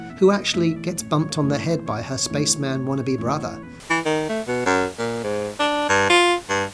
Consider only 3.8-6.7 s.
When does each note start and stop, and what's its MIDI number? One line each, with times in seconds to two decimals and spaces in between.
3.90 4.00 52
4.05 4.25 51
4.29 4.41 57
4.48 4.64 47
4.66 4.87 42
4.99 5.21 46
5.24 5.49 44
5.60 5.87 62
5.89 6.08 43
6.10 6.35 65
6.50 6.64 43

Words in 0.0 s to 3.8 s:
who actually gets bumped on the head by her spaceman wannabe brother